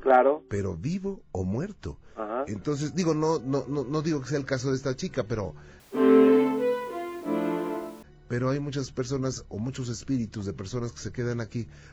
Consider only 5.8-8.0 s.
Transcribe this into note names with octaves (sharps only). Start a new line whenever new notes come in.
D3 A3 C4 G4
A4
B4
F4
F3 A3 D4 E4
E4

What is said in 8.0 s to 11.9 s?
pero hay muchas personas o muchos espíritus de personas que se quedan aquí